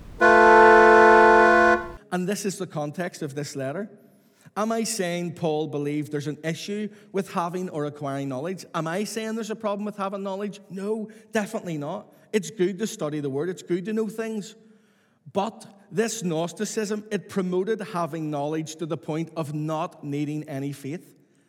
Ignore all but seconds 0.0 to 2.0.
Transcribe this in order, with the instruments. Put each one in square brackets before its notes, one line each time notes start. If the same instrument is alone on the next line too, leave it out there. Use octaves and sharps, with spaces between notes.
[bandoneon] A3 F4 B4 [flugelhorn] A4